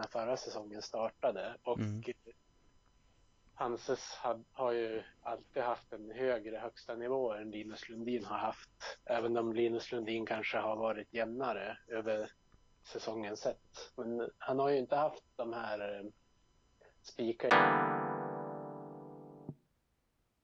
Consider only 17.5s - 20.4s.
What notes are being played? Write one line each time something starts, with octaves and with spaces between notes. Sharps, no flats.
D3 E3 G3 A#3 B3